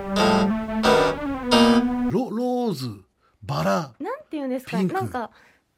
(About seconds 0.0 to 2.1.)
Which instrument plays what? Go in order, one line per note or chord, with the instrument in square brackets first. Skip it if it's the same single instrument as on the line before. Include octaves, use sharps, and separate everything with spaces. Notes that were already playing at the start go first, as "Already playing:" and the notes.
Already playing: [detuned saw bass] G3
[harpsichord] A2 F3 G#3
[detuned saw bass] A3
A3
[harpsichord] F#2 D#3 G3 B3 [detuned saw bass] A3
[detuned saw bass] D4
C#4
D4
C#4
C4
B3
[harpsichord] A#2 G3 A#3 D#4